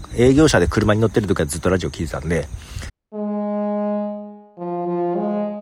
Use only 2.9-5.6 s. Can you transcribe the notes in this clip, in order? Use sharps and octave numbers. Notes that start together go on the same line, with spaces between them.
G#3
F3
F3
G#3